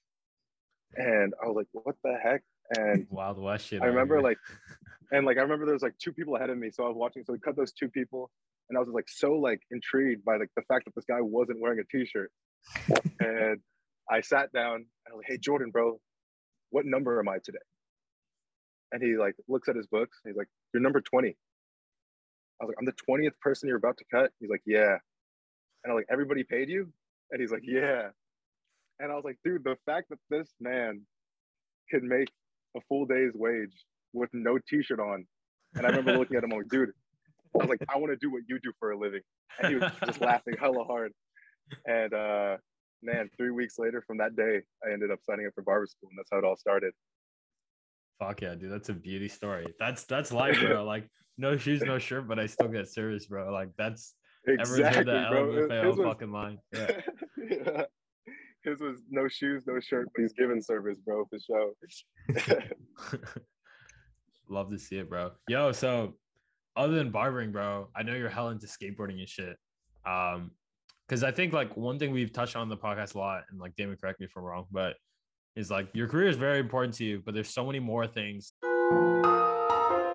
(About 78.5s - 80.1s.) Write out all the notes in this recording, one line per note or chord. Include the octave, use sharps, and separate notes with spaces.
F4 B4 G#5 C6
F3
A4 A#4 F5 D#6
A#5 E6
F4 B4 C5 F5